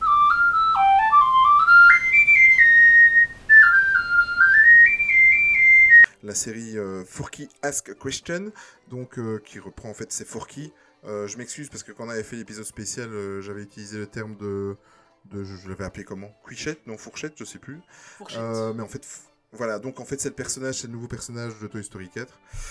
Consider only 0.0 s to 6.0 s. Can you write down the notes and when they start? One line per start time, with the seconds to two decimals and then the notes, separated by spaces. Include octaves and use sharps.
0.02 E6
0.07 D6
0.30 F6
0.53 E6
0.76 G5
0.99 A5
1.12 D6
1.21 C6
1.45 D6
1.59 E6
1.67 F6
1.90 C7
2.13 D7
2.26 D7
2.36 C7
2.50 C7
2.59 A#6
3.49 A6
3.63 F6
3.72 G6
3.95 F6
4.18 F6
4.41 G6
4.54 A6
4.64 A#6
4.86 D7
4.99 D7
5.10 C7
5.32 D7
5.55 C7
5.89 A#6